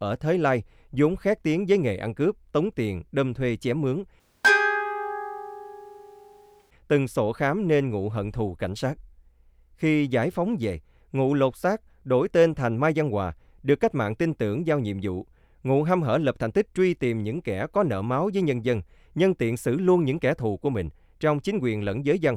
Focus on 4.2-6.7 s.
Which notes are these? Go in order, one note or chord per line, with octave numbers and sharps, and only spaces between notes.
G4 G#4 G#5 G6